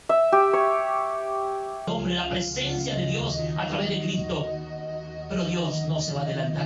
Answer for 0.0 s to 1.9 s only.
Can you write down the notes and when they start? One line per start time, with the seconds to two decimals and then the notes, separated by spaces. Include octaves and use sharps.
0.09 E5
0.32 G4
0.53 C#5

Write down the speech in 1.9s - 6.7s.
hombre, la presencia de Dios a través de Cristo. Pero Dios no se va a adelantar